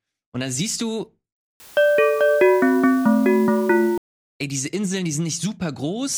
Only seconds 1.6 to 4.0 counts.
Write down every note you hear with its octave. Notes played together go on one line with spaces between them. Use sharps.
D5
A4
D5
F#4
C4
C4
A3
F#4
A3
F4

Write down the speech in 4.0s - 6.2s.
ey, diese Inseln, die sind nicht super groß.